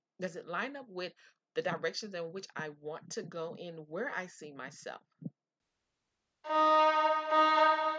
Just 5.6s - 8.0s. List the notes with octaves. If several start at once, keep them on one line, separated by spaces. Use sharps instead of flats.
D#4
D#4